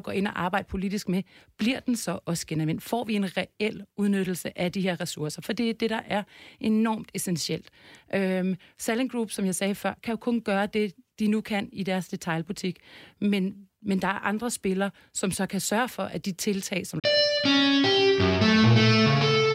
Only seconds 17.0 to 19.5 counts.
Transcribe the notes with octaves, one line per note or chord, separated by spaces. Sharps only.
D5
C#4
G4
F#2
A3
A#2
A3
C#3
A4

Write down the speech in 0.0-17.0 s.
at gå ind og arbejde politisk med, bliver den så også genanvendt? Får vi en reel udnyttelse af de her ressourcer? For det er det, der er enormt essentielt. Øh, Selling Group, som jeg sagde før, kan jo kun gøre det, de nu kan i deres detailbutik, men men der er andre spillere, som så kan sørge for, at de tiltag, som